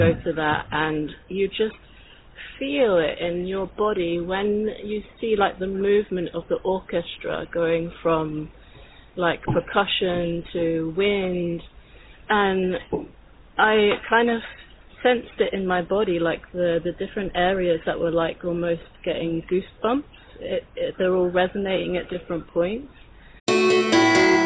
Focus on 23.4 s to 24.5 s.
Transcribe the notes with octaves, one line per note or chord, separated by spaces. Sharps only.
A3 F#4
A3
A2 E4
F#3